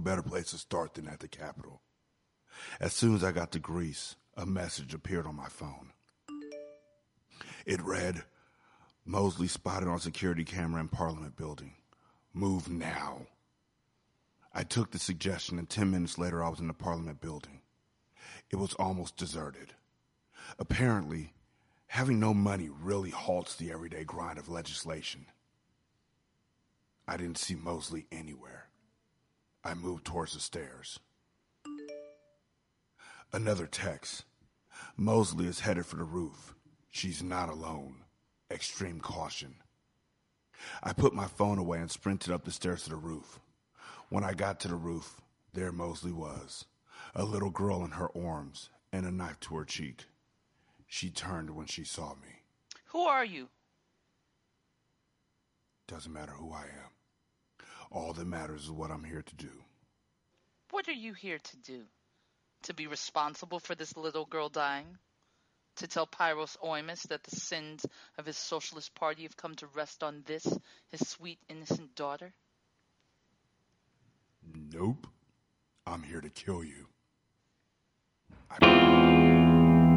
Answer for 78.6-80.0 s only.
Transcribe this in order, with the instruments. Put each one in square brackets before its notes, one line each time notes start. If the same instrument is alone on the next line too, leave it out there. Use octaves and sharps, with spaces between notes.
[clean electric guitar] E2 E3 G#3 C4 F4